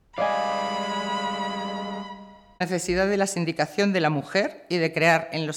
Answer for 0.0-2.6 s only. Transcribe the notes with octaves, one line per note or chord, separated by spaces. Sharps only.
G3 G#3 D5 D#5 F5 G#5 B5